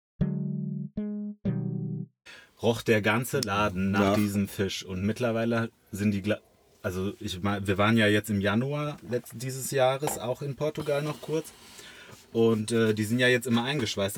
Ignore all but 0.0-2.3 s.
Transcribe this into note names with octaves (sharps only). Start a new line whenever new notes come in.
D3 F#3 G#3
G#3
B2 D#3 F#3 G3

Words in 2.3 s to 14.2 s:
roch der ganze Laden nach Ja. diesem Fisch. Und mittlerweile sind die, gla- also ich wir waren ja jetzt im Januar dieses Jahres auch in Portugal noch kurz. Und äh, die sind ja jetzt immer eingeschweißt.